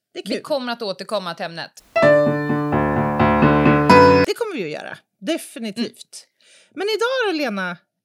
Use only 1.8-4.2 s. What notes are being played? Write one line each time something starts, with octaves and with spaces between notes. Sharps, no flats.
E5
D3 D5
D3
D3
D2
D2
D2
D3
D3
F#2 B4